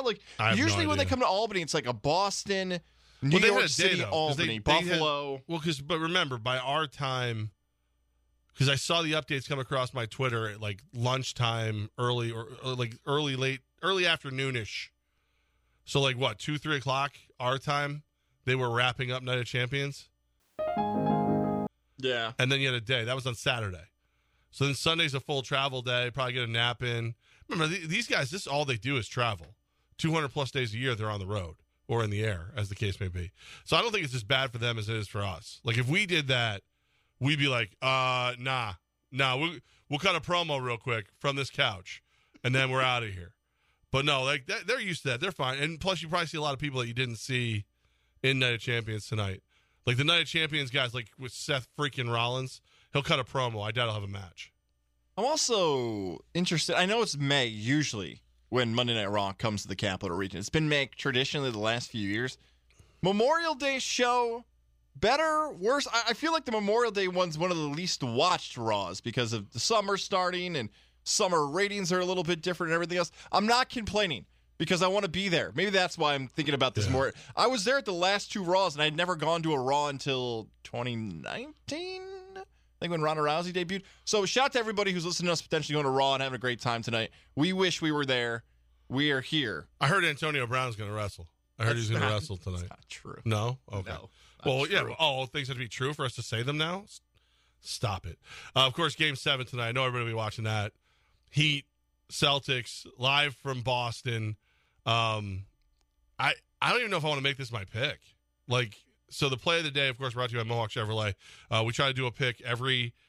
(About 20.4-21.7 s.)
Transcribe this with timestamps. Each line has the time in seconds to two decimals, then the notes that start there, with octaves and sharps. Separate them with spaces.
20.59 D#5
20.67 F5
20.77 G#2 G#5
20.94 D#3 G#3 C4 D#4
21.06 G#5
21.10 G#2 F5
21.26 D#3 G#3 C4 D#4
21.44 G#4